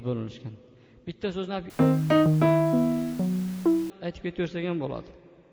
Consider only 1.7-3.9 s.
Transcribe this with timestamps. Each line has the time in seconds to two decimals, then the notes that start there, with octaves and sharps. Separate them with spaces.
1.79 D#3 C4
2.10 D#4
2.26 D#3
2.41 E4
2.73 B3
3.19 F#3
3.66 E4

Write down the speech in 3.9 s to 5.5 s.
aytib ketaversak ham bo'ladi.